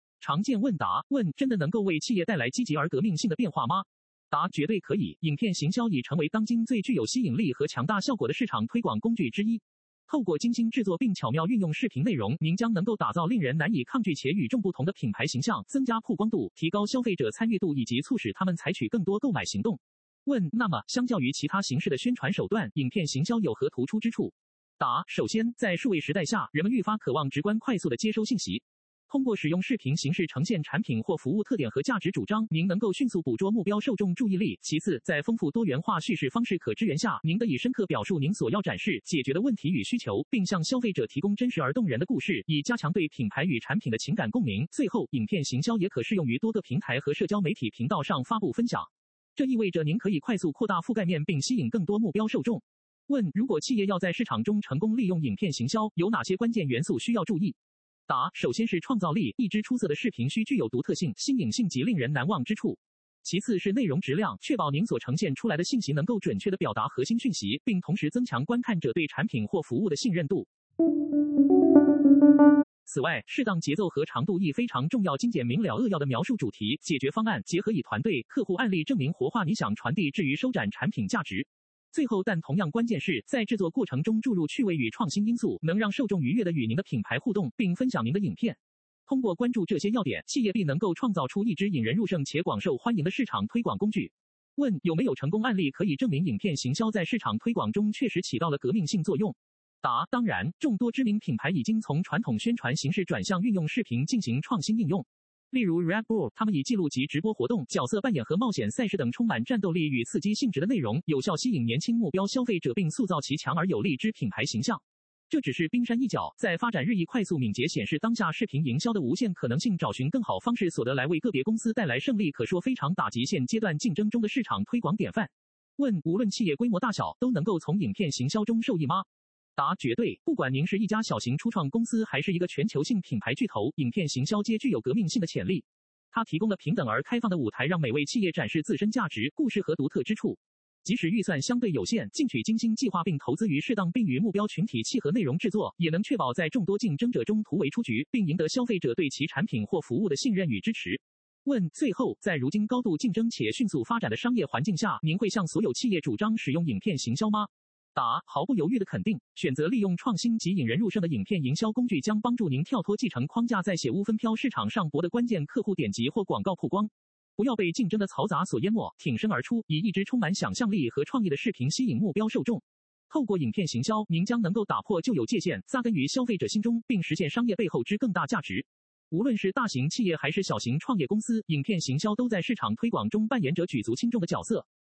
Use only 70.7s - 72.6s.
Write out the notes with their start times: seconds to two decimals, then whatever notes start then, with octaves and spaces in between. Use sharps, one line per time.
70.79 E4
70.87 D4
71.13 D4
71.37 C#4
71.50 F#4
71.62 E4
71.75 D4
71.88 D4
72.05 C#4
72.22 D4
72.39 D4